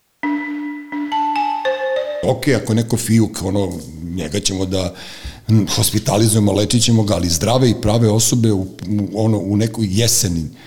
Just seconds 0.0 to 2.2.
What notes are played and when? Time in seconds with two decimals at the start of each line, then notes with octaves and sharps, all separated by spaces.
0.23 D4
0.92 D4
1.12 A5
1.36 G#5
1.65 C5
1.96 D5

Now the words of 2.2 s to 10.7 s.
Ok, ako neko fijuk, ono, njega ćemo da hospitalizujemo, lečit ćemo ga, ali zdrave i prave osobe u, u, ono, u nekoj jeseni